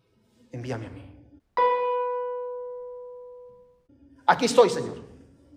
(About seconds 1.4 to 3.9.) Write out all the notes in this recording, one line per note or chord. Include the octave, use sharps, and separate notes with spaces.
B4 B5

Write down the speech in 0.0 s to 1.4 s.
envíame a mí?